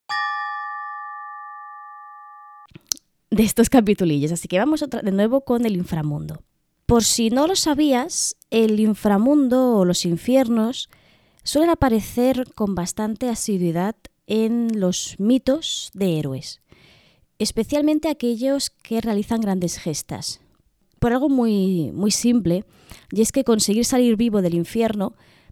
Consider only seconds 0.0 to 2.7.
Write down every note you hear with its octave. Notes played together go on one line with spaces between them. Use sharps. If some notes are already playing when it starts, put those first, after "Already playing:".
G#5 D6 A6 A#6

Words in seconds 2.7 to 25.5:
de estos capitulillos. Así que vamos otra, de nuevo con el inframundo. Por si no lo sabías, el inframundo o los infiernos suelen aparecer con bastante asiduidad en los mitos de héroes, especialmente aquellos que realizan grandes gestas. Por algo muy, muy simple, y es que conseguir salir vivo del infierno